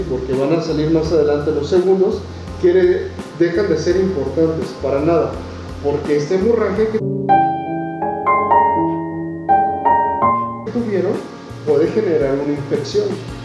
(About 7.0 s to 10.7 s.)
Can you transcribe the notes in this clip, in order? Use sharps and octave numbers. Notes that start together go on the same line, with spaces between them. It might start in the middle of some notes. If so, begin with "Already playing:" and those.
Already playing: C#3 G3 A#3
E3 G5
E3
G#3 G#5
C6
G#3
A#5
E3
E3
G#3 G5
G#3 A#5
A#2 C6